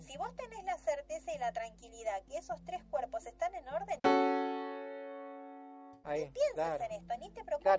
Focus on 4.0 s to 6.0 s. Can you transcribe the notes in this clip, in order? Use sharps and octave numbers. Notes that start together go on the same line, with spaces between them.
C#4 F#4 A4